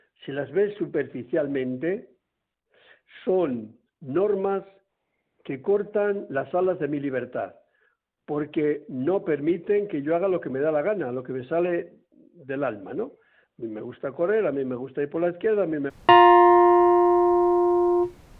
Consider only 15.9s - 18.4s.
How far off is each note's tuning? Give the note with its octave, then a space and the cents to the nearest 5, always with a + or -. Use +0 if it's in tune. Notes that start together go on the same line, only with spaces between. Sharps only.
F4 +15 A#5 +10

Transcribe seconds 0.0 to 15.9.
si las ves superficialmente, son normas que cortan las alas de mi libertad, porque no permiten que yo haga lo que me da la gana, lo que me sale del alma, ¿no? Mí me gusta correr, a mí me gusta ir por la izquierda, a mí me